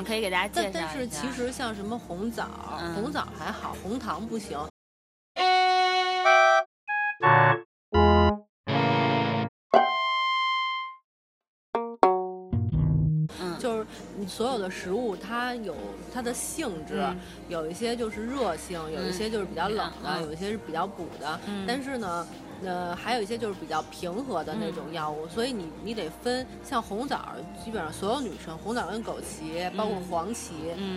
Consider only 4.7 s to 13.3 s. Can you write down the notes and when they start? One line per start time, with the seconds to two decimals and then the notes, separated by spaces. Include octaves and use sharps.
5.37 F#4 F#5
6.25 E5 G5 D6
6.88 G#5
7.22 A#2 D3 F#4 C#5 A5 C#6
7.94 E2 G#3 F4 B5
8.68 A2 C#3 E3 A#3
9.74 E5 F#5 G5 C6
11.75 A#3
12.03 F#3
12.53 G2 A#2 A#3
12.72 G1 C2 B2 D#3